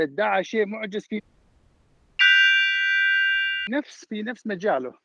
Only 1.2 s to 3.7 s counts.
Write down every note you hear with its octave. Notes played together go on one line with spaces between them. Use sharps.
F#6 G6 B6 D7 F7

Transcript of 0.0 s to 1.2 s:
ادعى شيء معجز في